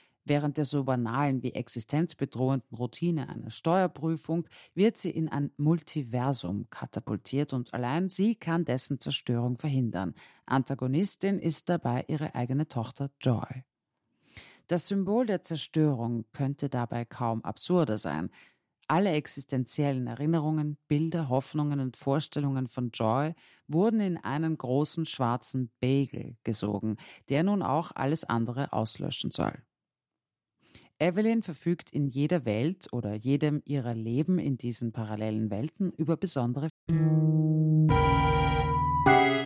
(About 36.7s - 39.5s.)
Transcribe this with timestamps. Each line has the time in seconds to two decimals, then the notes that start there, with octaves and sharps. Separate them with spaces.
36.89 D#3 E3
37.89 A1 D#2 A#2 C#3 A#4 G5 B5
39.06 C3 C#4 G4 G#4 E5 F#5 C7